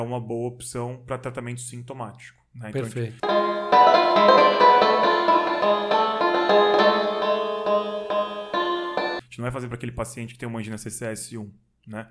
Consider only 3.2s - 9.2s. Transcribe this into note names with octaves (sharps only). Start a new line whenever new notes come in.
G#4
G#3 F4
B3 D4 B4
E5
F4 F5
G#3 E4 E5
C5
D4 D5
B3 D4 B4
A3 A4
D4 F4
E4
F4
D4
G#3 G#4
A3 D4 A4
F4
D4
G#3 G#4
G#4
G#3 A3 A4
G#3
G#3
G#3
D4 F4
D4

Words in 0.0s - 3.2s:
uma boa opção para tratamento sintomático. Né? Então Perfeito. A gente,